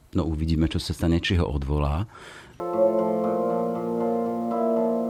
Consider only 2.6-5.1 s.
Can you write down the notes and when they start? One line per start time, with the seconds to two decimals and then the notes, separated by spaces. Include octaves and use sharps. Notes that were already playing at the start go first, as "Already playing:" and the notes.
Already playing: F3 F4 A4
2.73 A2
2.99 F3
3.24 A#2
3.50 F3
3.75 A#2
4.00 F3
4.26 A#2
4.51 A#2 E4
4.76 F3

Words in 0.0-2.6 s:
no uvidíme, čo sa stane, či ho odvolá.